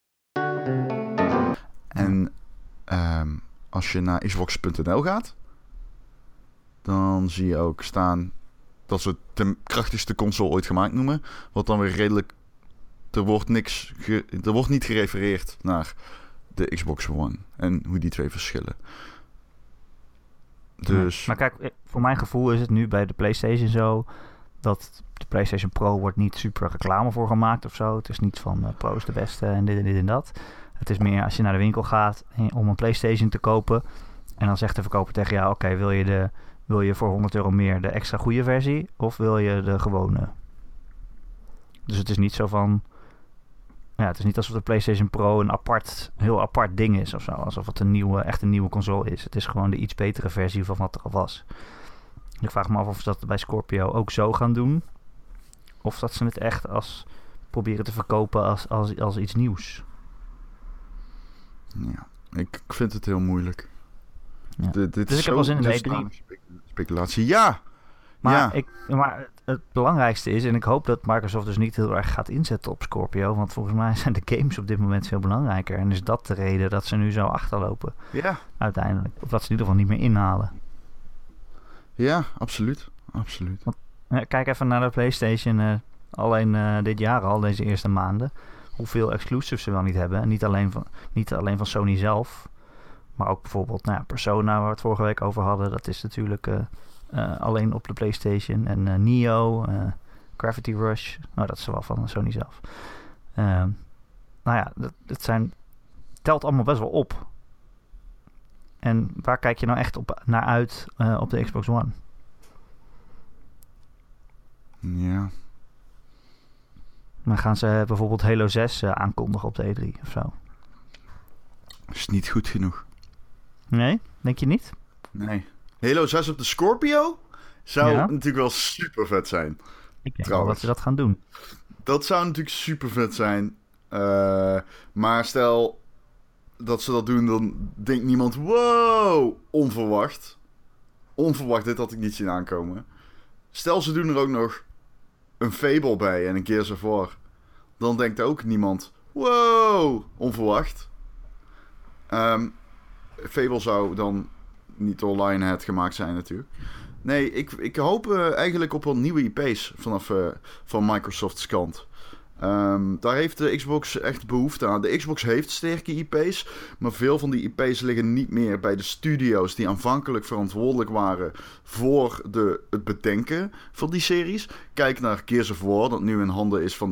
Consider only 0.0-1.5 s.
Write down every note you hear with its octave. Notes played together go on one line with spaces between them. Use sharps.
D3 F#4
C3
A3
F#2 A3 C4 D#5 A5
F2 A#2 B3 G4 C5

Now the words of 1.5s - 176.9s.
En ehm, als je naar xbox.nl gaat, dan zie je ook staan dat ze het de krachtigste console ooit gemaakt noemen. Wat dan weer redelijk. Er wordt, niks ge- er wordt niet gerefereerd naar de Xbox One en hoe die twee verschillen. Dus. Ja. Maar kijk, eh, voor mijn gevoel is het nu bij de PlayStation zo dat de PlayStation Pro wordt niet super reclame voor gemaakt of zo. Het is niet van eh, Pro is de beste en dit en dit en dat. Het is meer als je naar de winkel gaat om een PlayStation te kopen en dan zegt de verkoper tegen jou: Oké, wil je de wil je voor 100 euro meer de extra goede versie of wil je de gewone? Dus het is niet zo van. Ja, het is niet alsof de PlayStation Pro een apart, heel apart ding is of zo. Alsof het een nieuwe, echt een nieuwe console is. Het is gewoon de iets betere versie van wat er al was. Ik vraag me af of ze dat bij Scorpio ook zo gaan doen. Of dat ze het echt als proberen te verkopen als, als, als iets nieuws. Ja, ik, ik vind het heel moeilijk. Ja. Dit, dit Dus is ik heb wel zin in de speculatie. Ja! Maar, ja. ik, maar het, belangrijkste is, en ik hoop dat Microsoft dus niet heel erg gaat inzetten op Scorpio. Want volgens mij zijn de games op dit moment veel belangrijker. En is dat de reden dat ze nu zo achterlopen ja, uiteindelijk. Of dat ze in ieder geval niet meer inhalen. ja, absoluut. Absoluut. Eh, Kijk even naar de PlayStation. eh, alleen eh, dit jaar al, deze eerste maanden. Hoeveel exclusives ze wel niet hebben. En niet alleen van, niet alleen van Sony zelf. Maar ook bijvoorbeeld nou, ja, Persona, waar we het vorige week over hadden. Dat is natuurlijk alleen op de PlayStation. En eh Neo, eh, Gravity Rush. Nou, dat is wel van Sony zelf. Ehm, nou ja, dat, dat zijn, telt allemaal best wel op. En waar kijk je nou echt op, naar uit eh, op de Xbox One? Ja. Dan gaan ze bijvoorbeeld Halo 6 eh, aankondigen op de E3 of zo. Is niet goed genoeg. Nee? Denk je niet? Nee. Halo 6 op de Scorpio? Zou Ja. natuurlijk wel super vet zijn. Ik denk wel Trouwens. dat ze dat gaan doen. Dat zou natuurlijk super vet zijn. Eh, maar stel, dat ze dat doen, dan denkt niemand: wow, onverwacht. Onverwacht, dit had ik niet zien aankomen. Stel, ze doen er ook nog een Fable bij en een keer of voor. Dan denkt ook niemand: wow, onverwacht. Um, Fable zou dan niet door Lionhead gemaakt zijn natuurlijk. Nee, ik, ik hoop uh, eigenlijk op wel nieuwe IP's vanaf uh, van Microsoft's kant. Um, daar heeft de Xbox echt behoefte aan. De Xbox heeft sterke IP's, maar veel van die IP's liggen niet meer bij de studio's die aanvankelijk verantwoordelijk waren voor de, het bedenken van die series. Kijk naar Gears of War, dat nu in handen is van